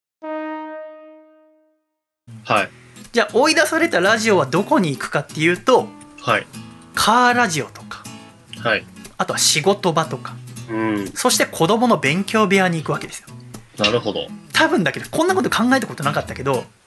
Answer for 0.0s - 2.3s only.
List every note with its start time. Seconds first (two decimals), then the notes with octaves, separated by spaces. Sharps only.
0.23 D#4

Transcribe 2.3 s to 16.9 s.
はい。じゃあ追い出されたラジオはどこに行くかっていうとはい。カーラジオとかはい。あとは仕事場とかうん。そして子供の勉強部屋に行くわけですよなるほど。多分だけどこんなこと考えたことなかったけど